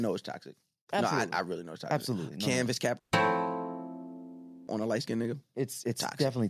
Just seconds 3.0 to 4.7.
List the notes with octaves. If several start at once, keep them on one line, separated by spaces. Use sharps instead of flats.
F3 A3 C4 E4 C#5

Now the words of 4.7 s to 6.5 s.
on a light skinned nigga. It's it's Toxic. definitely